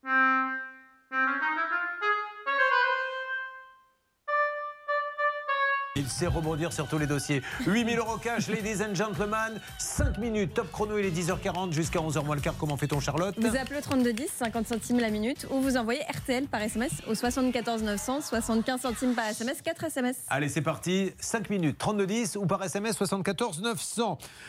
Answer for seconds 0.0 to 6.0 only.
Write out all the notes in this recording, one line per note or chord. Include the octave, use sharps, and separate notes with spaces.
C4
C4
C#4
D#4
E4
F4
G#4
C#5
C5
B4
C5
D5
D5
D5
C#5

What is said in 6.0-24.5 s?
et il sait rebondir sur tous les dossiers. 8000 euros cash, ladies and gentlemen. 5 minutes, top chrono, il est 10h40 jusqu'à 11h moins le quart. Comment fait-on, Charlotte Vous appelez au 3210, 50 centimes la minute, ou vous envoyez RTL par SMS au 74 900, 75 centimes par SMS, 4 SMS. Allez, c'est parti. 5 minutes, 3210 ou par SMS 74 900.